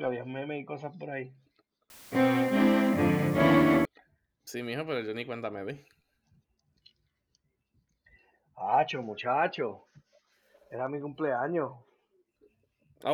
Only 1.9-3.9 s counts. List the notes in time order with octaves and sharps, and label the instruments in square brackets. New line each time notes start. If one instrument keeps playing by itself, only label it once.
[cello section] B2 C4
G#3 C4 D4 E4
F2 G#2 D3 F3
D#2 B3 C#4 D4 E4 C#5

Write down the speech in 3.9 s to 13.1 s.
Sí, mijo, pero yo ni cuenta me di. Hacho, muchacho. Era mi cumpleaños. Ah,